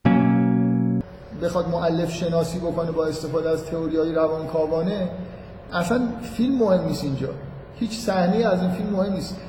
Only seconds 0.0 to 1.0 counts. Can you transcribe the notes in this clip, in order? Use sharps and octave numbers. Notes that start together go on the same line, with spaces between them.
B2 F#3 A#3 C#4